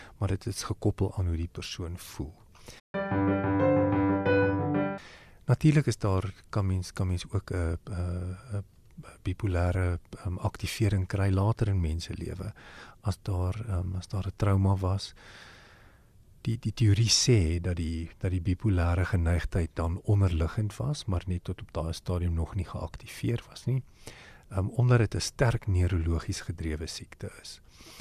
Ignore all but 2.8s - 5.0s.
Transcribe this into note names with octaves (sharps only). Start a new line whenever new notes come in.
G3 D5
G2
G3
G2
D3 C5
G2
G2
G3
G2 B4
G2
D3
G3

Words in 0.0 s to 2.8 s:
maar dit is gekoppel aan hoe die persoon voel.